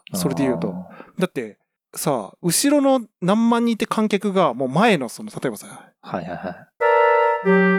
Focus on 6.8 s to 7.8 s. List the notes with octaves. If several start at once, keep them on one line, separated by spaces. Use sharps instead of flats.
A#4 B4 D5 E5 A5 A#5
F#3 G4